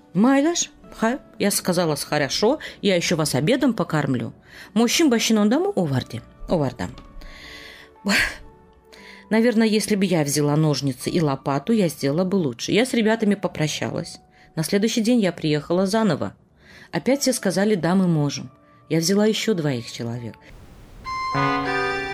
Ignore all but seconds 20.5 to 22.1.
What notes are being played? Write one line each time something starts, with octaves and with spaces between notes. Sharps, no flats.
C6
C#3 B3
B3 G4 A6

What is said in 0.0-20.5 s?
Майлаш? Хай, я сказала, хорошо, я еще вас обедом покормлю. Мужчин башинондаму овардим. Овардам. Наверное, если бы я взяла ножницы и лопату, я сделала бы лучше. Я с ребятами попрощалась. На следующий день я приехала заново. Опять все сказали, да, мы можем. Я взяла еще двоих человек.